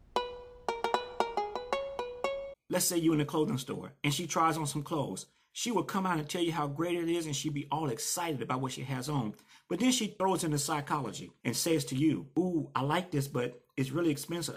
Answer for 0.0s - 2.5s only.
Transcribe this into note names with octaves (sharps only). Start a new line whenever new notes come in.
B4
A#4
A#4
B4
A#4
G#4
B4
C#5
B4
C#5